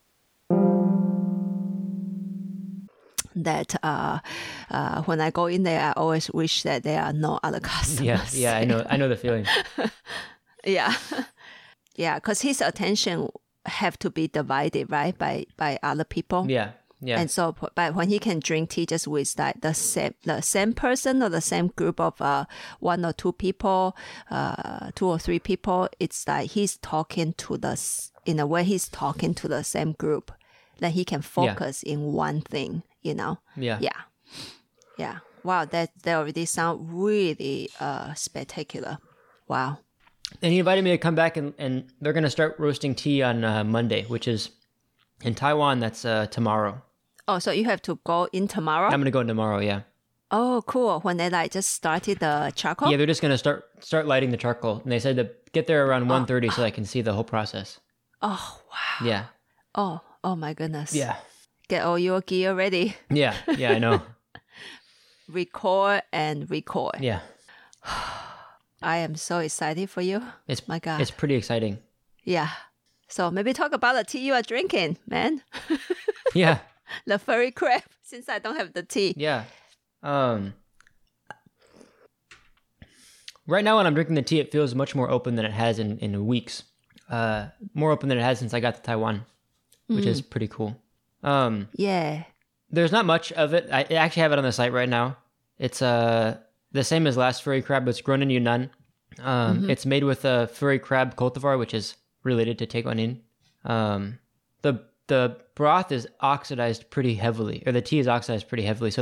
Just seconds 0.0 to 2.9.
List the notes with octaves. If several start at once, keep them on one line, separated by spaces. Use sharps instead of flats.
F3 G3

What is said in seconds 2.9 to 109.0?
that uh, uh, when I go in there, I always wish that there are no other customers. Yeah, yeah, I know I know the feeling. yeah, yeah. Because his attention have to be divided, right, by by other people. Yeah. Yeah. And so, but when he can drink tea just with like the same, the same person or the same group of uh, one or two people, uh, two or three people, it's like he's talking to the, in a way, he's talking to the same group. That he can focus in one thing, you know? yeah. Yeah. Yeah. Wow. That, that already sound really uh, spectacular. Wow. And he invited me to come back and, and they're going to start roasting tea on uh, Monday, which is in Taiwan. That's uh, tomorrow. Oh, so you have to go in tomorrow? I'm going to go in tomorrow. Yeah. oh, cool. When they like just started the charcoal? Yeah. They're just going to start start lighting the charcoal. And they said to get there around 1.30 so I can see the whole process. Oh, wow. Yeah. Oh, oh my goodness. Yeah. Get all your gear ready. Yeah. Yeah. I know. Record and record. Yeah. I am so excited for you. It's My God. It's pretty exciting. Yeah. So maybe talk about the tea you are drinking, man. Yeah. The furry crab, since I don't have the tea. Yeah. Um. Right now, when I'm drinking the tea, it feels much more open than it has in, in weeks. Uh, more open than it has since I got to Taiwan, which is pretty cool. Um, Yeah. there's not much of it. I actually have it on the site right now. It's uh the same as last furry crab. But it's grown in Yunnan. Um, It's made with a furry crab cultivar, which is related to Tieguanyin. Um, the the broth is oxidized pretty heavily, or the tea is oxidized pretty heavily, so